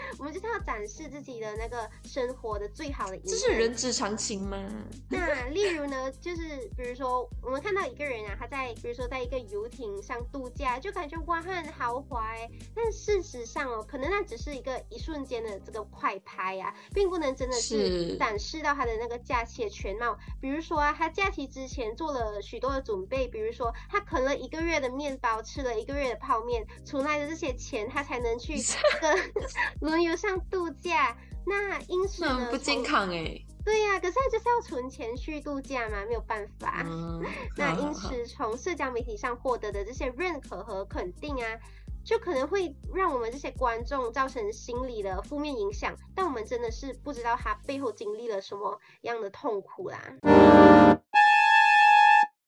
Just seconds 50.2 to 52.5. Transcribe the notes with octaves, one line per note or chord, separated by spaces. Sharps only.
D#2 G#2 D#3 G3 A#3 D4
G#5 A5